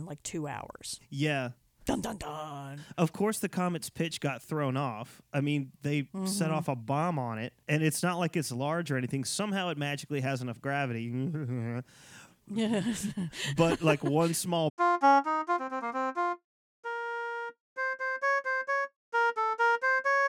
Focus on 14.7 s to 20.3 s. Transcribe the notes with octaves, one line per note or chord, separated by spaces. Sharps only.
F4
C#4
D#4
F4
C4
C4
A#3
C4
F4
A#4
C5
C5
C#5
C5
C#5
A#4
A4
A#4
C5
C#5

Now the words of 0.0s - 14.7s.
like two hours. Yeah. Dun dun dun. Of course, the comet's pitch got thrown off. I mean, they set Mhm. off a bomb on it, and it's not like it's large or anything. Somehow, it magically has enough gravity. But like one small